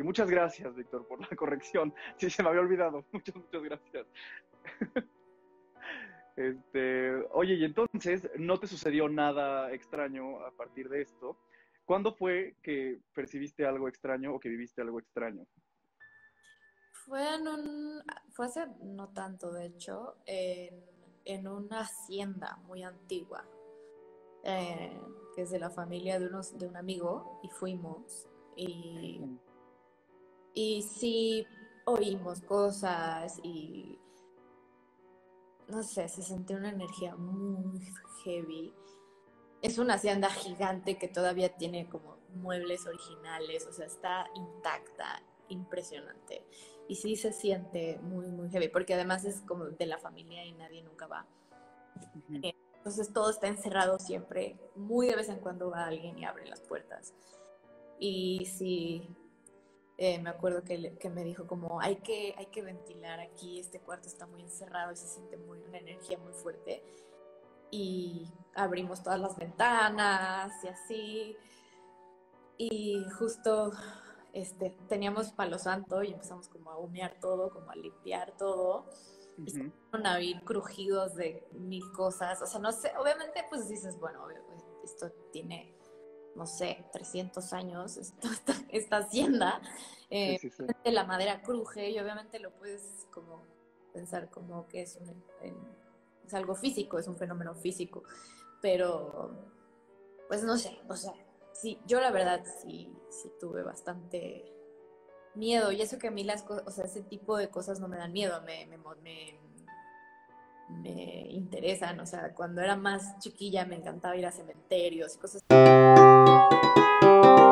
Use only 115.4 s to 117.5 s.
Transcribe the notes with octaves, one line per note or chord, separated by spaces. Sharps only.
C3
G5
G4
C#5
B4
B5
G#4
G3
C4
A#4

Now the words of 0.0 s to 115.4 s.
Muchas gracias, Víctor, por la corrección. Sí, se me había olvidado. Muchas, muchas gracias. Este, oye, y entonces, ¿no te sucedió nada extraño a partir de esto? ¿Cuándo fue que percibiste algo extraño o que viviste algo extraño? Fue en un, fue hace no tanto, de hecho, en, una hacienda muy antigua. eh, que es de la familia de, unos, de un amigo, y fuimos. Y, y sí oímos cosas y no sé, se sentía una energía muy heavy. Es una hacienda gigante que todavía tiene como muebles originales, o sea, está intacta, impresionante. Y sí se siente muy, muy heavy, porque además es como de la familia y nadie nunca va. Entonces todo está encerrado siempre. Muy de vez en cuando va alguien y abre las puertas. Y sí, eh, me acuerdo que, que, me dijo como hay que, hay que ventilar aquí, este cuarto está muy encerrado y se siente muy, una energía muy fuerte. Y abrimos todas las ventanas y así. Y justo este, teníamos palo santo y empezamos como a humear todo, como a limpiar todo. Uh a oír crujidos de mil cosas. O sea, no sé, obviamente pues dices, bueno, esto tiene no sé, 300 años esta, esta, hacienda, eh, la madera cruje y obviamente lo puedes como pensar como que es, un, es algo físico, es un fenómeno físico, pero pues no sé, o sea, sí, yo la verdad sí, sí tuve bastante miedo y eso que a mí las cosas, o sea, ese tipo de cosas no me dan miedo, me, me, me me interesan, o sea, cuando era más chiquilla me encantaba ir a cementerios y cosas